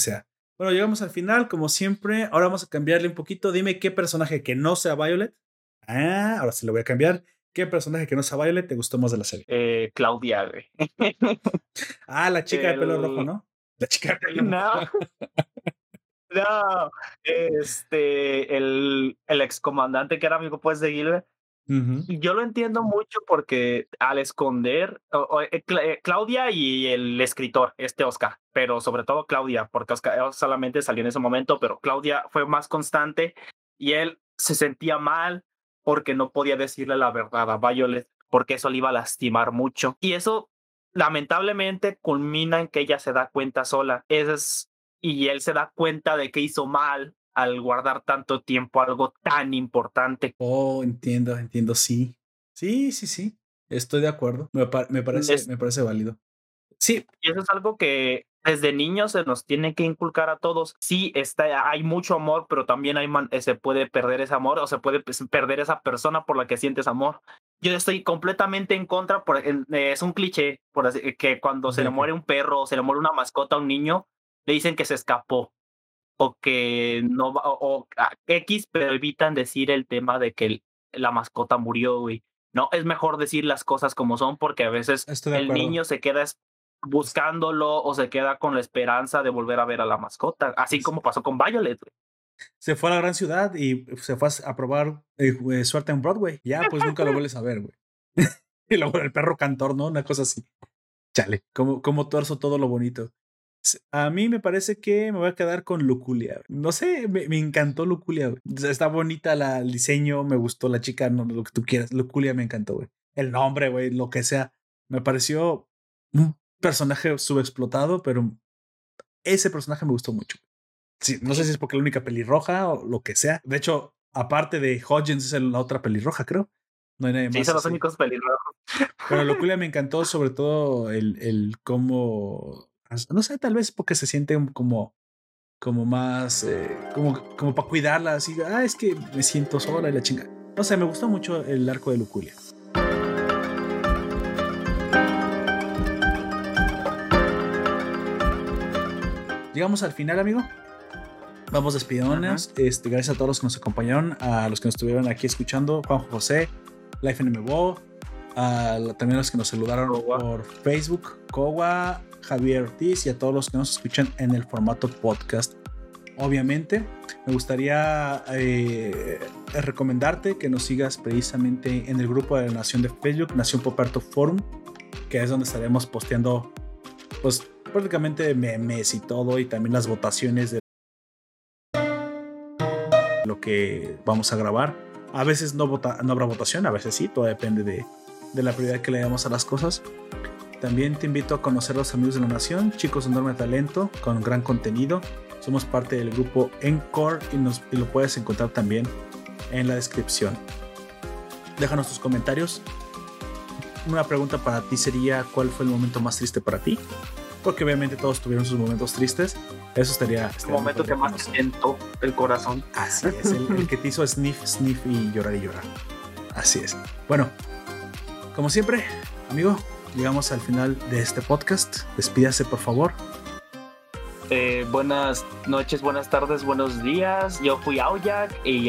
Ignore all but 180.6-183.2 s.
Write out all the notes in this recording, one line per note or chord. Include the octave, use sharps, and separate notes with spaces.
D4
D#3
D#5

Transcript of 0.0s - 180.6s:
sea. Bueno, llegamos al final, como siempre. Ahora vamos a cambiarle un poquito. Dime qué personaje que no sea Violet. Ah, ahora sí lo voy a cambiar. ¿Qué personaje que no sea Violet te gustó más de la serie? Eh, Claudia, güey. ah, la chica de pelo rojo, ¿no? La chica de rojo. No, este, el, el excomandante que era amigo pues de Gilbert. Yo lo entiendo mucho porque al esconder, eh, eh, Claudia y el escritor, este Oscar, pero sobre todo Claudia, porque Oscar solamente salió en ese momento, pero Claudia fue más constante y él se sentía mal porque no podía decirle la verdad a Violet, porque eso le iba a lastimar mucho. Y eso lamentablemente culmina en que ella se da cuenta sola. Es y él se da cuenta de que hizo mal al guardar tanto tiempo algo tan importante. Oh, entiendo, entiendo, sí. Sí, sí, sí. Estoy de acuerdo. Me, me parece, me parece válido. Sí. Y eso es algo que desde niños se nos tiene que inculcar a todos. Sí, está, hay mucho amor, pero también hay eh, se puede perder ese amor o se puede pues, perder esa persona por la que sientes amor. Yo estoy completamente en contra, por, eh, es un cliché, por así, que cuando se le muere un perro o se le muere una mascota a un niño, le dicen que se escapó o que no va, o, X, pero evitan decir el tema de que la mascota murió, güey. No, es mejor decir las cosas como son porque a veces el niño se queda buscándolo o se queda con la esperanza de volver a ver a la mascota, así como pasó con Violet. Güey. Se fue a la gran ciudad y se fue a probar eh, suerte en Broadway. Ya, pues nunca lo vuelves a ver, güey. y luego el perro cantor, ¿no? Una cosa así. Chale, como, como torzo todo lo bonito. A mí me parece que me voy a quedar con Luculia. No sé, me, encantó Luculia. Está bonita la, el diseño, me gustó la chica, no, lo que tú quieras. Luculia me encantó, güey. El nombre, güey, lo que sea. Me pareció un personaje subexplotado, pero ese personaje me gustó mucho. Sí, no sé si es porque la única pelirroja o lo que sea. De hecho, aparte de Hodgins, es la otra pelirroja, creo. No hay nadie más. Sí, son los únicos pelirrojos. Pero Luculia me encantó, sobre todo el, el cómo no sé, tal vez porque se siente como, como más, eh, como, como para cuidarla, así, ah, es que me siento sola y la chinga. No sé, me gustó mucho el arco de Luculia. Llegamos al final, amigo. Vamos despidiéndonos. Este, gracias a todos los que nos acompañaron, a los que nos estuvieron aquí escuchando, Juan José, Life NMBO, a también a los que nos saludaron por Facebook, Kowa, Javier Ortiz y a todos los que nos escuchan en el formato podcast. Obviamente, me gustaría eh, recomendarte que nos sigas precisamente en el grupo de la Nación de Facebook, Nación Poperto Forum, que es donde estaremos posteando, pues prácticamente memes y todo, y también las votaciones de